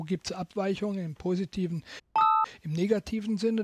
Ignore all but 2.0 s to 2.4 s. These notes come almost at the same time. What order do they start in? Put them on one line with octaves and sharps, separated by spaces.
A5 D#6 E6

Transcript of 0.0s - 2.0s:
wo gibt es Abweichungen im positiven,